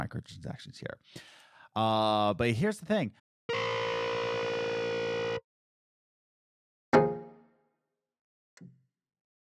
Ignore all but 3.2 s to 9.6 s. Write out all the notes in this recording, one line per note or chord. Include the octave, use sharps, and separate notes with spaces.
A#4 C5
D#2 F3 G#3 D#4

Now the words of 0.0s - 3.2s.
microtransactions here. Uh, but here's the thing.